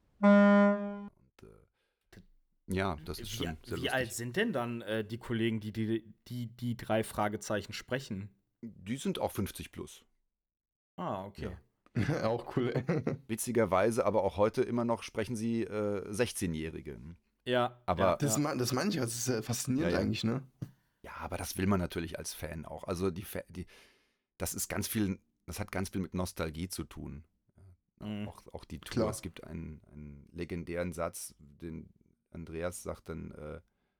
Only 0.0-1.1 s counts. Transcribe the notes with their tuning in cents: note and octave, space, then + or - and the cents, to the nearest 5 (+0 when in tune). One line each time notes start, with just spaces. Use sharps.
G#3 -40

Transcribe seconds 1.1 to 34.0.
Und äh, ja, das ist schon wie, sehr Wie alt sind denn dann äh, die Kollegen, die die, die die drei Fragezeichen sprechen? Die sind auch 50 plus. Ah, okay. Ja. auch cool. Witzigerweise, aber auch heute immer noch sprechen sie äh, 16-Jährige. Ja. Aber ja, das, ja. das meine ich, das ist ja faszinierend ja, eigentlich, ne? Ja, aber das will man natürlich als Fan auch. Also die, die das ist ganz viel, das hat ganz viel mit Nostalgie zu tun. Mhm. Auch, auch die Tour. Klar. Es gibt einen, einen legendären Satz, den Andreas sagt dann, äh,